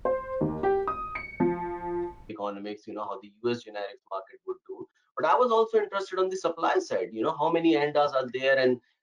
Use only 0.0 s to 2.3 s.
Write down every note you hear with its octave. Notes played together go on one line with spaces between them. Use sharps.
C5
D#2
G4
D#6
C#7
F3